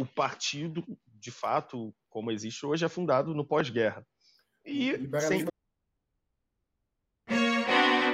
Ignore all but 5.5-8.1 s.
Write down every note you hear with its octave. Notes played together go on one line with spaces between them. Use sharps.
A#3 C#5
B3 C4 D4 F#4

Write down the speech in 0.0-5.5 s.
partido de fato, como existe hoje, é fundado no pós-guerra. E o liberalismo